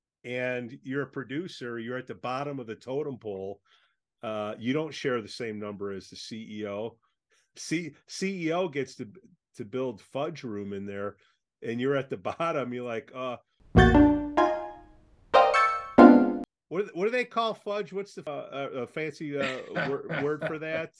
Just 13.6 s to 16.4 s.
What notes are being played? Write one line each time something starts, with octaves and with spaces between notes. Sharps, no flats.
A1 E2 A#3 F#4 G6 A6
D4
D#4 F4 G#5
A#4 C5 D5 D#5 F5 G5
C#6 E6 G6 A6 C#7
G#3 B3 C4 D4 F4 F5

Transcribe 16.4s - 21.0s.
what what do they call fudge? What's the uh, uh, fancy uh, word, word for that?